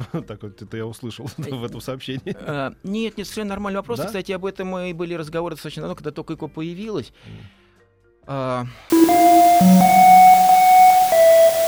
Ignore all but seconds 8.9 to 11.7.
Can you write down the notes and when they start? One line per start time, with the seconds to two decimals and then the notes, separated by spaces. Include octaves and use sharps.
8.92 E4
9.09 F5
9.61 F#3
9.81 F#5
10.49 F#5
11.12 E5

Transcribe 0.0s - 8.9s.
так вот это я услышал в этом сообщении. А, нет, нет, совершенно нормальный вопрос. Да? Кстати, об этом и были разговоры достаточно давно, когда только ИКО появилась. А,